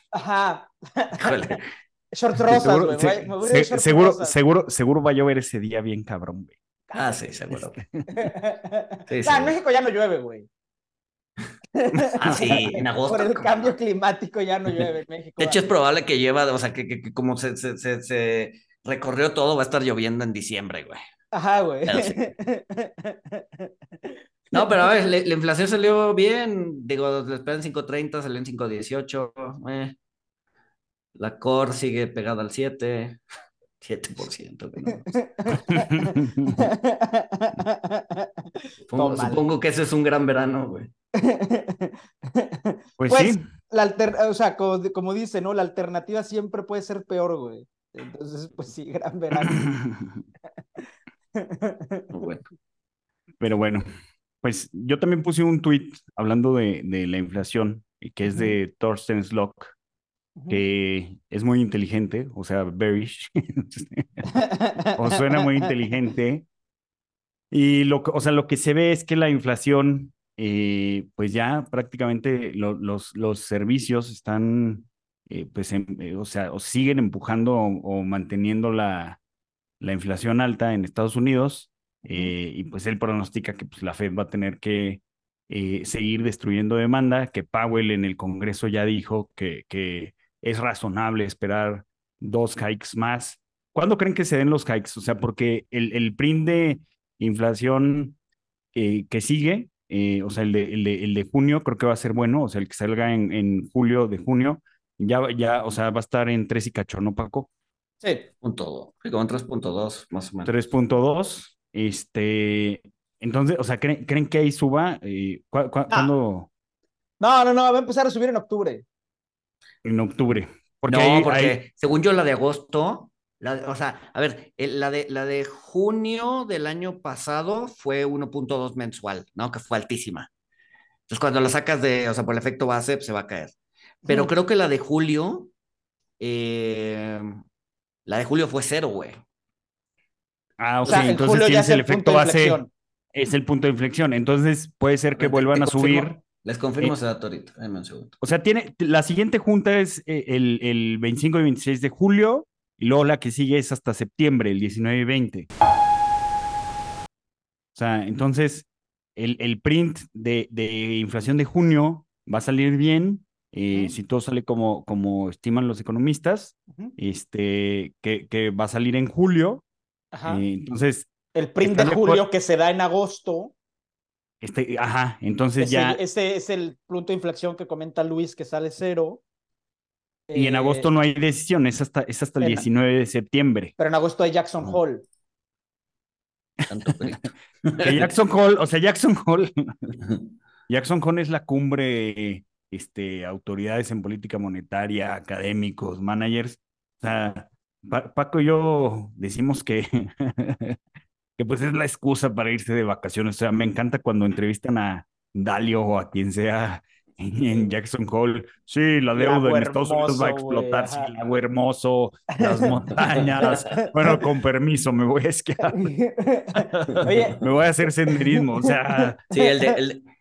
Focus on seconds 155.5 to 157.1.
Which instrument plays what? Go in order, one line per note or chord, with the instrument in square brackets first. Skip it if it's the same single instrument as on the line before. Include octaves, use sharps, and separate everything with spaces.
[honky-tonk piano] G#5